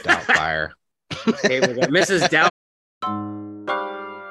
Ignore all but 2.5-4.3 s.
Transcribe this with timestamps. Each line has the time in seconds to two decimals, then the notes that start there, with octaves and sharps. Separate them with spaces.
3.02 G#2 D5 F#5 C6 E6
3.68 G3 C5 F5 C#6 F#6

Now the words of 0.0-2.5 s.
Doubtfire. Okay, we Mrs. Doubtfire.